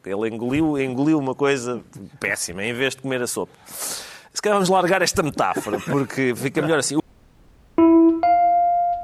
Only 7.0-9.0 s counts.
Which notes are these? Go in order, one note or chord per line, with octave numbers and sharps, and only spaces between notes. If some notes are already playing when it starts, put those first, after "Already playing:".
E4
F5